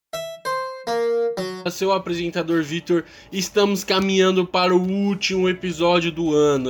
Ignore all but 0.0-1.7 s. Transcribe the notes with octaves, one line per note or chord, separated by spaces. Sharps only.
E5
C5
A#3
F#3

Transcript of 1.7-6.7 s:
é seu apresentador Vitor. Estamos caminhando para o último episódio do ano,